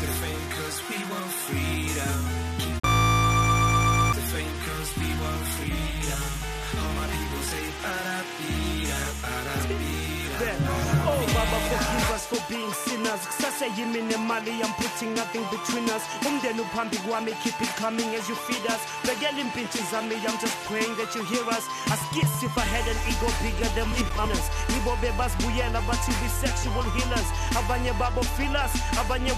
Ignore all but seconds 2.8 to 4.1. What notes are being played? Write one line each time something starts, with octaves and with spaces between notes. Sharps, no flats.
A1 D6